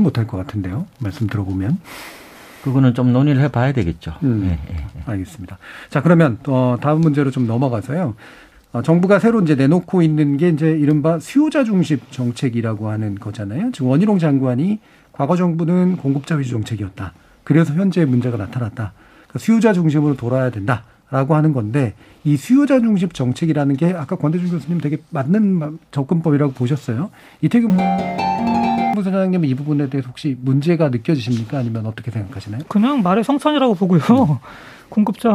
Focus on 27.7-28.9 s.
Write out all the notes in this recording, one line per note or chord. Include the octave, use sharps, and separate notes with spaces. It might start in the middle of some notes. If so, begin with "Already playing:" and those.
Already playing: F#3
F5 G5
D3 D#5 F5
G5 A5
A#3
A5
G#5
G5 A5
F5 G5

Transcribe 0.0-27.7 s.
못할 것 같은데요. 말씀 들어보면. 그거는 좀 논의를 해봐야 되겠죠. 음. 네, 네, 네. 알겠습니다. 자 그러면 어, 다음 문제로 좀 넘어가서요. 어, 정부가 새로 이제 내놓고 있는 게 이제 이른바 수요자 중심 정책이라고 하는 거잖아요. 지금 원희룡 장관이 과거 정부는 공급자 위주 정책이었다. 그래서 현재 문제가 나타났다. 그러니까 수요자 중심으로 돌아야 된다. 라고 하는 건데 이 수요자 중심 정책이라는 게 아까 권대중 교수님 되게 맞는 접근법이라고 보셨어요. 이태균